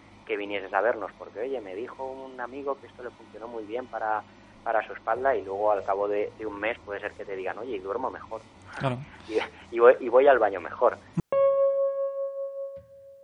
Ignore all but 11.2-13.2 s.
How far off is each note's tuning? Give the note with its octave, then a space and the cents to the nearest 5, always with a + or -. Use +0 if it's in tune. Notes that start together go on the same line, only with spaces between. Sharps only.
C#5 -15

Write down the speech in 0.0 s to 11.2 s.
que vinieses a vernos porque, oye, me dijo un amigo que esto le funcionó muy bien para para su espalda y luego al cabo de, un mes puede ser que te digan, oye, y duermo mejor. y, voy, al baño mejor.